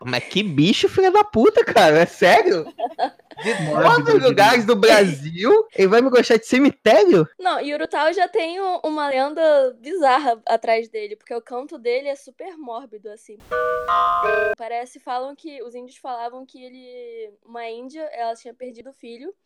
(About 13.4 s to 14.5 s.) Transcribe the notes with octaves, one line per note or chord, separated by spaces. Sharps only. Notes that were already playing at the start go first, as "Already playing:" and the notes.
B4 D#5 D6 F#6
F5 C6 D6 D#6 F6
G#4 A4 D#5 E5 G6 D#7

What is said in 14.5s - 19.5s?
Parece, falam que, os índios falavam que ele, uma índia, ela tinha perdido o filho,